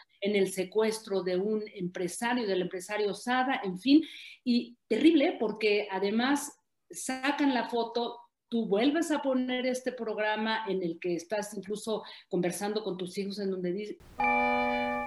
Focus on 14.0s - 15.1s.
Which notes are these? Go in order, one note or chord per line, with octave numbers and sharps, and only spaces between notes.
B3 D5 G#5 D7